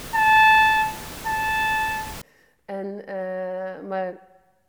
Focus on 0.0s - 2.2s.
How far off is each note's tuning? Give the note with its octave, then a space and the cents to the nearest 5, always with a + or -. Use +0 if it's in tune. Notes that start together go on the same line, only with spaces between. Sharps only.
A5 -15
A5 -10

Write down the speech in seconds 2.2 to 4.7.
en, maar